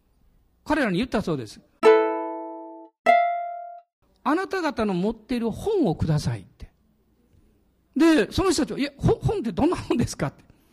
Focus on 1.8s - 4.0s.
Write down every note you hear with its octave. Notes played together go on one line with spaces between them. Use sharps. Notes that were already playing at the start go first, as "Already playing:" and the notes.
E4 A4 B4
E5 F5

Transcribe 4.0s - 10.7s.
あなた方の持っている本をください。で、その人たちは、いや、本ってどんな本ですかって。